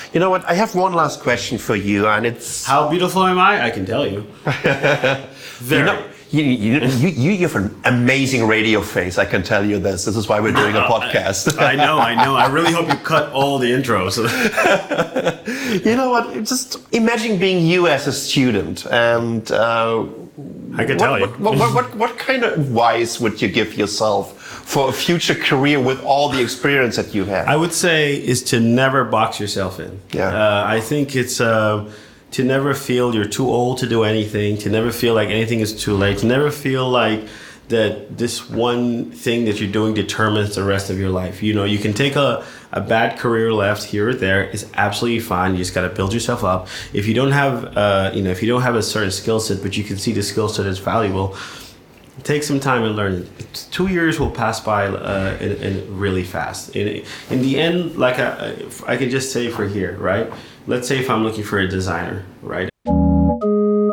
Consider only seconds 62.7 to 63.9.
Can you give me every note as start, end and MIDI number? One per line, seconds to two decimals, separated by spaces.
62.88 63.28 39
62.88 63.28 52
62.88 63.28 55
62.88 63.28 61
63.42 63.89 56
63.42 63.89 68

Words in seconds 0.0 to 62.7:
You know what? I have one last question for you, and it's how beautiful am I? I can tell you. Very. You know, you, you, you, you have an amazing radio face. I can tell you this. This is why we're doing a podcast. I, I know, I know. I really hope you cut all the intros. you know what? Just imagine being you as a student, and uh, I can tell you. What, what, what, what kind of advice would you give yourself for a future career with all the experience that you have? I would say is to never box yourself in. Yeah. Uh, I think it's. Uh, to never feel you're too old to do anything, to never feel like anything is too late, to never feel like that this one thing that you're doing determines the rest of your life. You know, you can take a, a bad career left here or there is absolutely fine. You just got to build yourself up. If you don't have, uh, you know, if you don't have a certain skill set, but you can see the skill set is valuable, take some time and learn it. Two years will pass by uh, in, in really fast. In, in the end, like I, I can just say for here, right? let's say if I'm looking for a designer, right?